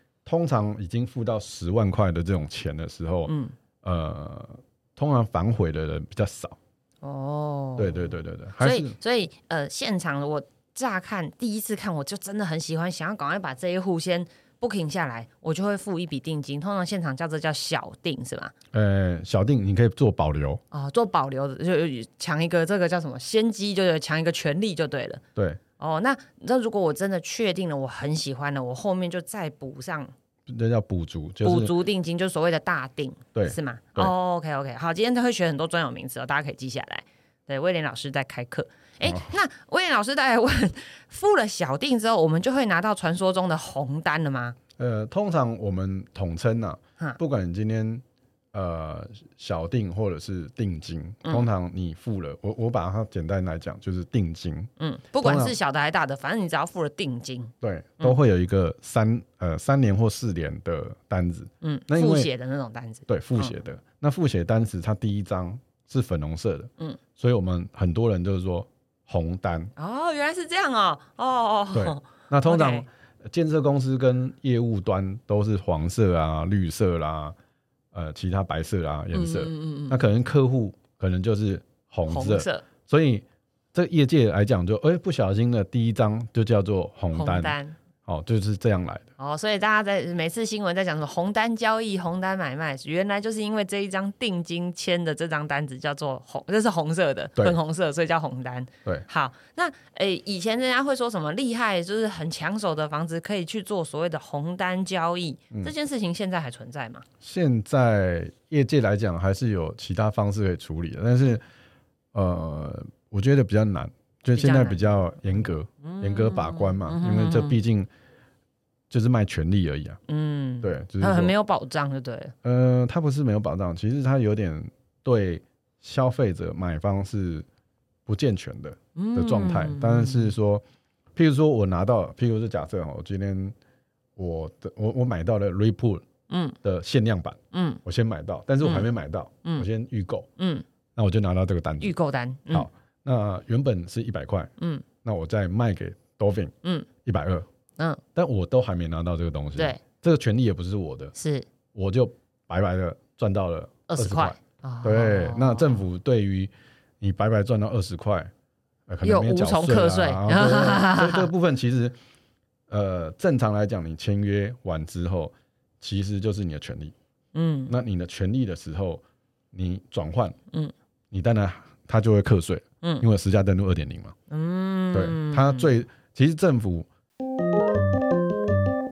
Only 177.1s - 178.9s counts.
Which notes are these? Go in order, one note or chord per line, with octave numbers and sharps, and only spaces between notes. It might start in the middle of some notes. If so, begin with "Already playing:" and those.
C4
F3 D#5
G#4
G#3 A#4
C5
G2 D5
C4
D5
F3 C5
G#3
G2 D5
C4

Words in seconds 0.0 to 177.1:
通常已经付到十万块的这种钱的时候，嗯，呃，通常反悔的人比较少。哦，对对对对对，所以所以呃，现场我乍看第一次看，我就真的很喜欢，想要赶快把这一户先 booking 下来，我就会付一笔定金。通常现场叫这叫小定是吧？呃，小定你可以做保留哦，做保留的就抢一个这个叫什么先机，就是抢一个权利就对了。对。哦，那那如果我真的确定了，我很喜欢的，我后面就再补上，那叫补足，补足定金，就所谓的大定，对，是吗？哦，OK OK，好，今天都会学很多专有名词哦，大家可以记下来。对，威廉老师在开课。哎，那威廉老师在问，付了小定之后，我们就会拿到传说中的红单了吗？呃，通常我们统称呐，不管你今天呃，小定或者是定金，通常你付了，我我把它简单来讲，就是定金。嗯，不管是小的还是大的，反正你只要付了定金，对，都会有一个三呃三年或四年的单子。嗯，那复写的那种单子。对，复写的那复写单子，它第一张是粉红色的。嗯，所以我们很多人就是说红单。哦，原来是这样哦。哦哦。对，那通常建设公司跟业务端都是黄色啊、绿色啦。呃，其他白色啊颜色，那可能客户可能就是红色，所以这业界来讲，就哎不小心的第一张就叫做红单。哦，就是这样来的哦，所以大家在每次新闻在讲什么红单交易、红单买卖，原来就是因为这一张定金签的这张单子叫做红，这是红色的，粉红色，所以叫红单。对，好，那诶，以前人家会说什么厉害，就是很抢手的房子可以去做所谓的红单交易，这件事情现在还存在吗？现在业界来讲，还是有其他方式可以处理的，但是呃，我觉得比较难。就现在比较严格，严格把关嘛，因为这毕竟就是卖权利而已啊。嗯，对，就是很没有保障，就对。呃，它不是没有保障，其实它有点对消费者买方是不健全的的状态。但是说，譬如说我拿到，譬如是假设我今天我的我我买到了嗯。的限量版嗯，我先买到，但是我还没买到，嗯，我先预购嗯，那我就拿到这个单子，预购单好。那原本是一百块，嗯，那我再卖给 Dolphin，嗯，一百二，嗯，但我都还没拿到这个东西，对，这个权利也不是我的，是，我就白白的赚到了二十块，对，那政府对于你白白赚到二十块，可能无从课税，这 这个部分其实，呃，正常来讲，你签约完之后，其实就是你的权利，嗯，那你的权利的时候，你转换，嗯，你当然他就会课税。嗯，因为实价登录二点零嘛，嗯，对，他最其实政府